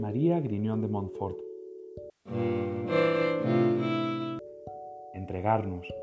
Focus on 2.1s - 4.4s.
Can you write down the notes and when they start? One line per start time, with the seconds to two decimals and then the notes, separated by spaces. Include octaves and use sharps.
2.27 G2 A#2
2.88 E3 D4 C5
3.39 A2 C3 F4
3.80 E4